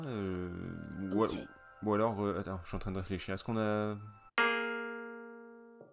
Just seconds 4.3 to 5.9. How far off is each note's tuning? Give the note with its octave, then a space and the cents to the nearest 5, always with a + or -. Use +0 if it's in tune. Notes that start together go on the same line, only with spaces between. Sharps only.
A#3 +0 G#4 +0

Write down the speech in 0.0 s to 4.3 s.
hein, ou, Ok. ou alors, euh, attends, je suis en train de réfléchir. Est-ce qu'on a